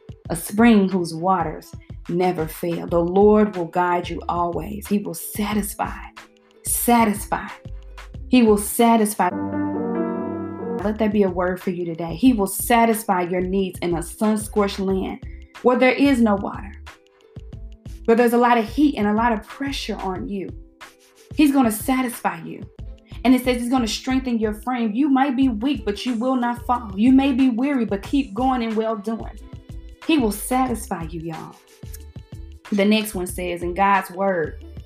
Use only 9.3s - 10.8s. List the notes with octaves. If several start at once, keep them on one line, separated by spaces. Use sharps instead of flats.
G2 D4
D4
F#3 A#3
E4
G2
F#3 A#3